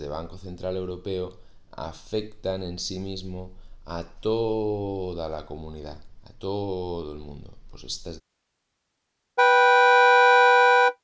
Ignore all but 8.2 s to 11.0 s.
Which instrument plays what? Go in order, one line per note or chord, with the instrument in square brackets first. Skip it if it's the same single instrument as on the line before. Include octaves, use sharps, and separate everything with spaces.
[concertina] B4 G5